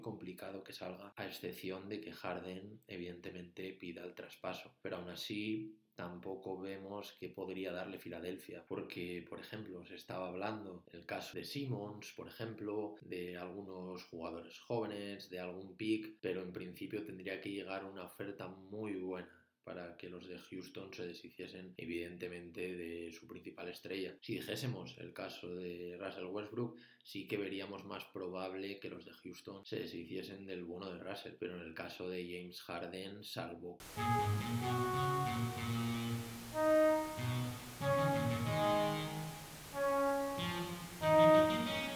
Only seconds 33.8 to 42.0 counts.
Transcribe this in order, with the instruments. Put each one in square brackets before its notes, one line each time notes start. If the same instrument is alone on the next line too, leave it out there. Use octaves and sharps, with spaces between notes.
[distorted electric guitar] A#2 [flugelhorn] G#4
[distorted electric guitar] G#2
A#2
[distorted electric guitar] B2 [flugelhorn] F#4
[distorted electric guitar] C#3
A#2
A#2
[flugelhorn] D#4
[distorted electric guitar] B2
[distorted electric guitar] C#3 [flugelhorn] C#4
[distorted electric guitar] D#3
A#2
A#2
[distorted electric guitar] D#3 [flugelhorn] G#3
[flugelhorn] C#4
[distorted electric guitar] F3
[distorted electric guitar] D#3 [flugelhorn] D#4
[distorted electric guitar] F3
F#3
A#3
C#4